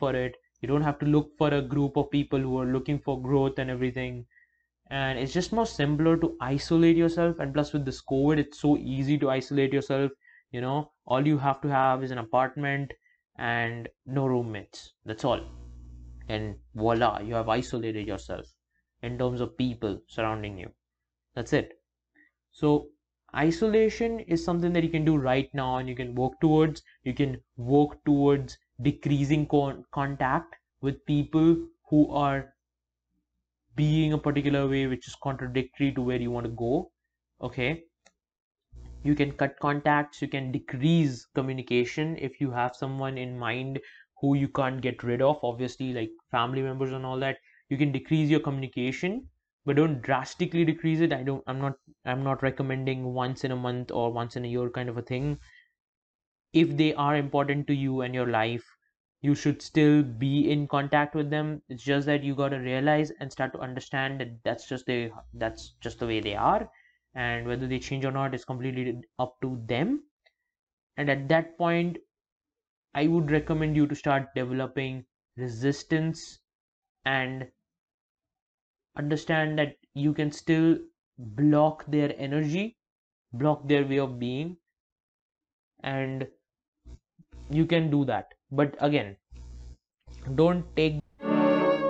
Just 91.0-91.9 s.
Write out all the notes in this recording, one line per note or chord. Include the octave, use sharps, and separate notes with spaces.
D#3 F#3 A3 D4 C#5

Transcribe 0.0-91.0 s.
for it. You don't have to look for a group of people who are looking for growth and everything. And it's just more simpler to isolate yourself and plus with this covid it's so easy to isolate yourself you know all you have to have is an apartment and no roommates. That's all. And voila you have isolated yourself in terms of people surrounding you. That's it. So isolation is something that you can do right now and you can work towards. You can work towards decreasing con- contact with people who are being a particular way which is contradictory to where you want to go. Okay you can cut contacts you can decrease communication if you have someone in mind who you can't get rid of obviously like family members and all that. You can decrease your communication but don't drastically decrease it. I don't i'm not i'm not recommending once in a month or once in a year kind of a thing. If they are important to you and your life you should still be in contact with them. It's just that you got to realize and start to understand that that's just the that's just the way they are and whether they change or not is completely up to them. And at that point i would recommend you to start developing resistance and understand that you can still block their energy block their way of being and you can do that. But again don't take